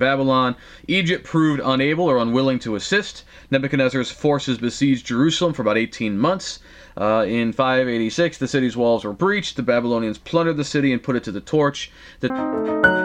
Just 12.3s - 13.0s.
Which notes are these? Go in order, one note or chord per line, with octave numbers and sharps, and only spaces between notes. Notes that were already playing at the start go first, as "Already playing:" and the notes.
Already playing: C4
D#4
A3
D#4
F#3 F#6